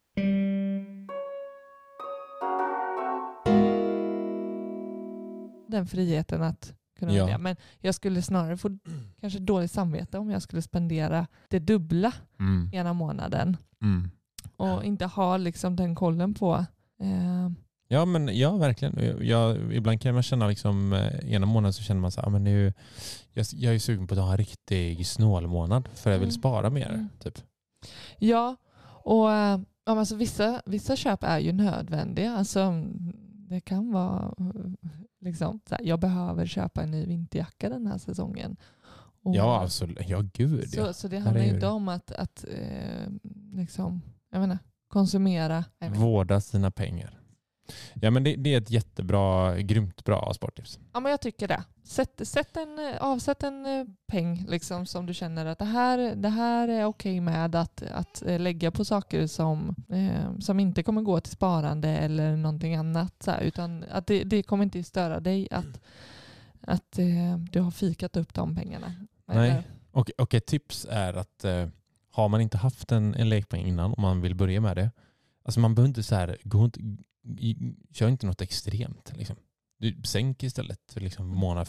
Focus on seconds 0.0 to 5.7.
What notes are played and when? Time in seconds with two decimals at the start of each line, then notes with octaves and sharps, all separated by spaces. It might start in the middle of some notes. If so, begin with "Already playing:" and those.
0.17 G3
1.09 C#5
2.00 C#5 D#6
2.41 A#3 C#4 F#4 G#4
2.59 A#3 D4 F#4 A#4
2.97 A3 C4 E5 C#6
3.46 G#3 B3 E4 F#4 A#4 F5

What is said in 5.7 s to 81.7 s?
den friheten att kunna Ja. välja. Men jag skulle snarare få kanske dåligt samvete om jag skulle spendera det dubbla Mm. ena månaden Mm. och inte ha liksom den kollen på eh, Ja, men ja, verkligen. Jag, ibland kan man känna liksom, eh, ena månaden så känner man så här, "Ah, men nu, jag, jag är sugen på att ha en riktig snålmånad för jag vill Mm. spara mer. Mm. Typ. Ja, och eh, ja, alltså, vissa, vissa köp är ju nödvändiga. Alltså, det kan vara liksom, så här, jag behöver köpa en ny vinterjacka den här säsongen. Och, Ja, absolut. Ja, gud ja. så, så det handlar ju inte om att, att eh, liksom, jag menar, konsumera. Jag vet. Vårda sina pengar. Ja, men det, det är ett jättebra, grymt bra sporttips. Ja, men jag tycker det. Sätt, sätt en, avsätt en eh, peng liksom, som du känner att det här, det här är okej med att, att eh, lägga på saker som, eh, som inte kommer gå till sparande eller någonting annat. Så här, utan att det, det kommer inte störa dig att, att eh, du har fikat upp de pengarna. Nej. Eller- Och, och ett tips är att eh, har man inte haft en, en lekpeng innan och man vill börja med det, alltså man behöver inte så här, gå kör inte något extremt. Liksom. Du sänk istället liksom, månad